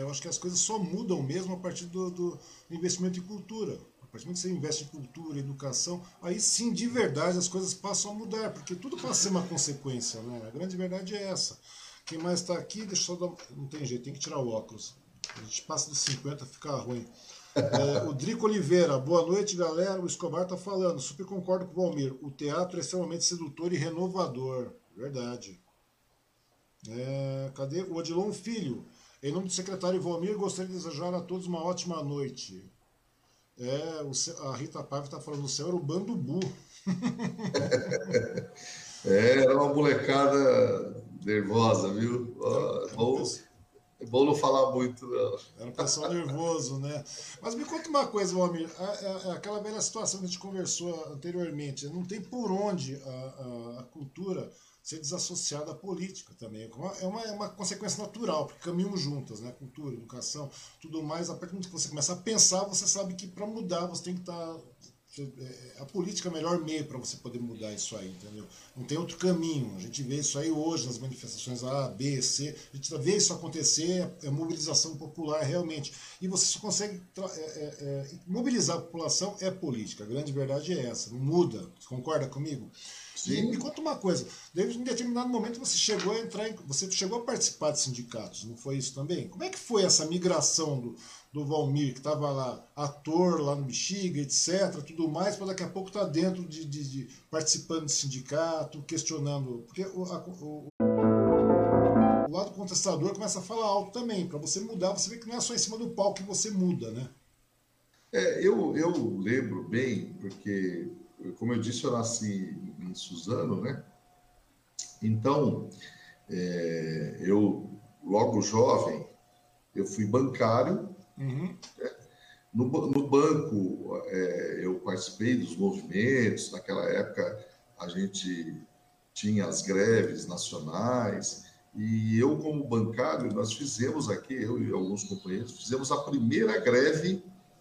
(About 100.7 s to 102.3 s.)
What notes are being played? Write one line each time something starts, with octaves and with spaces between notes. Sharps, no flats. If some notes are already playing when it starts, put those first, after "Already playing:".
A2 B4
A2 A4
G4
A1 B4
A4
F3 A4
B4
A1
C5
A2
G5